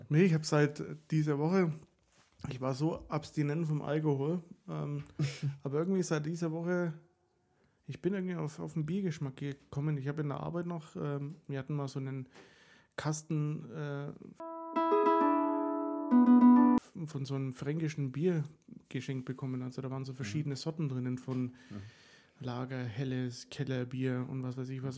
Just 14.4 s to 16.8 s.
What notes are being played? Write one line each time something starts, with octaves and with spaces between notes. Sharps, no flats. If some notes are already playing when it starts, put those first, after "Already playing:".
Already playing: E4
E4
G#4
E4
D4
B3
B3
B3
D4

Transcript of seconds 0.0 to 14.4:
Nee, ich habe seit dieser Woche, ich war so abstinent vom Alkohol, ähm, aber irgendwie seit dieser Woche ich bin irgendwie auf, auf den Biergeschmack gekommen. Ich habe in der Arbeit noch, ähm, wir hatten mal so einen Kasten äh,